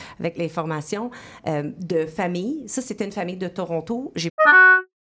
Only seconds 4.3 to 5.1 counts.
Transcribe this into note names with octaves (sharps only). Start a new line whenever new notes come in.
D#5
D4
F#4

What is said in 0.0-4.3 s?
avec les formations euh, de familles. Ça, c'était une famille de Toronto.